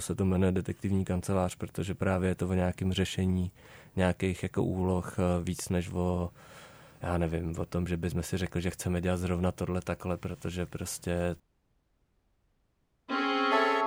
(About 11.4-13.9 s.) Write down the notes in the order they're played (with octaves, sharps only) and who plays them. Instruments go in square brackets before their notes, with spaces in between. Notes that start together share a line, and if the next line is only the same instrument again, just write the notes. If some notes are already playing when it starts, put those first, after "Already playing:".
[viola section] C4 C#4 G#4
[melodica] A4 C#5 E5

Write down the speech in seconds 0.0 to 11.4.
se to jmenuje detektivní kancelář, protože právě je to o nějakém řešení nějakých jako úloh eh, víc než o já nevím, o tom, že bychom si řekli, že chceme dělat zrovna tohle takhle, protože prostě